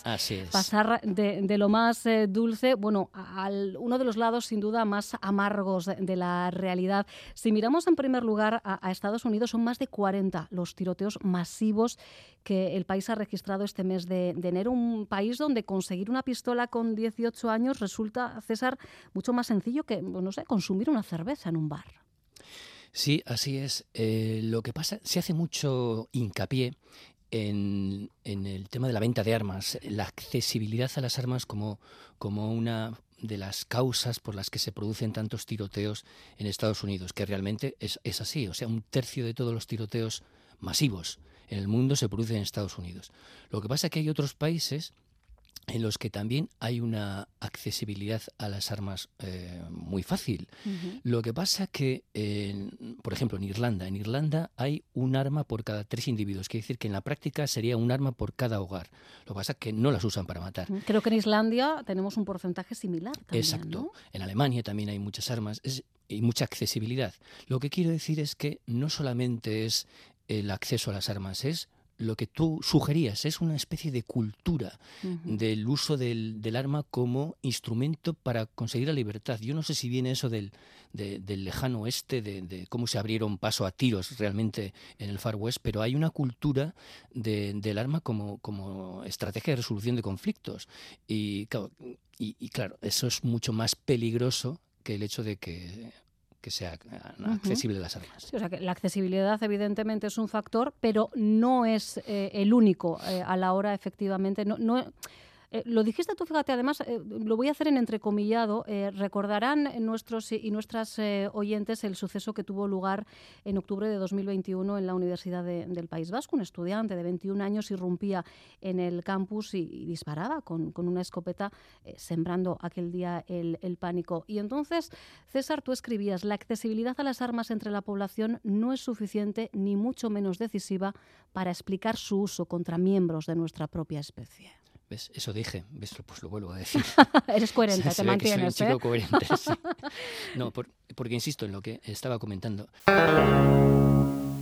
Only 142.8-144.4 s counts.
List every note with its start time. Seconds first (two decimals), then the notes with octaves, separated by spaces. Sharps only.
142.88 G3
142.98 E3
143.08 D#3
143.17 C#2 C#3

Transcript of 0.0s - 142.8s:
Así es. pasar de, de lo más eh, dulce, bueno, al uno de los lados sin duda más amargos de, de la realidad. Si miramos en primer lugar a, a Estados Unidos, son más de 40 los tiroteos masivos que el país ha registrado este mes de, de enero. Un país donde conseguir una pistola con 18 años resulta, César, mucho más sencillo que, no sé, consumir una cerveza en un bar. Sí, así es. Eh, lo que pasa, se hace mucho hincapié en, el tema de la venta de armas, la accesibilidad a las armas como, como una de las causas por las que se producen tantos tiroteos en Estados Unidos, que realmente es, es así. O sea, un tercio de todos los tiroteos masivos en el mundo se producen en Estados Unidos. Lo que pasa es que hay otros países en los que también hay una accesibilidad a las armas eh, muy fácil. Uh -huh. Lo que pasa que, eh, por ejemplo, en Irlanda, en Irlanda hay un arma por cada tres individuos, quiere decir que en la práctica sería un arma por cada hogar. Lo que pasa es que no las usan para matar. Creo que en Islandia tenemos un porcentaje similar. También, Exacto. ¿no? En Alemania también hay muchas armas es, y mucha accesibilidad. Lo que quiero decir es que no solamente es el acceso a las armas, es lo que tú sugerías es una especie de cultura uh -huh. del uso del, del, arma como instrumento para conseguir la libertad. Yo no sé si viene eso del, de, del lejano oeste, de, de, cómo se abrieron paso a tiros realmente en el Far West, pero hay una cultura de, del arma como, como estrategia de resolución de conflictos. Y, y, y claro, eso es mucho más peligroso que el hecho de que que sea accesible uh -huh. las armas. Sí, o sea que la accesibilidad evidentemente es un factor, pero no es eh, el único eh, a la hora efectivamente. No, no, eh, lo dijiste tú, fíjate, además eh, lo voy a hacer en entrecomillado. Eh, recordarán nuestros y nuestras eh, oyentes el suceso que tuvo lugar en octubre de 2021 en la Universidad de, del País Vasco. Un estudiante de 21 años irrumpía en el campus y, disparaba con, una escopeta, sembrando aquel día el, el pánico. Y entonces, César, tú escribías, la accesibilidad a las armas entre la población no es suficiente ni mucho menos decisiva para explicar su uso contra miembros de nuestra propia especie. ¿Ves? Eso dije, ¿ves? Pues lo vuelvo a decir. Eres coherente, se te mantienes. soy un chico ¿eh? coherente, sí. No, por, porque insisto en lo que estaba comentando.